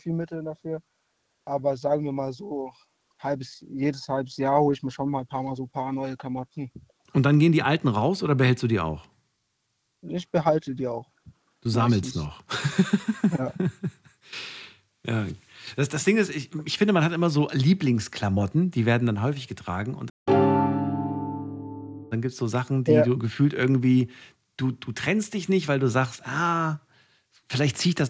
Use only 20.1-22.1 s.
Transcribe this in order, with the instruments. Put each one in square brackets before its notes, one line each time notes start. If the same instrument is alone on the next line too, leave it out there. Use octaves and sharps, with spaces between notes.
[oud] G#2 D3 F5 [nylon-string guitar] C#4 G4 A4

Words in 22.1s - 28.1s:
dann gibt es so Sachen, die Ja. du gefühlt irgendwie, du, du trennst dich nicht, weil du sagst, ah, vielleicht zieh ich das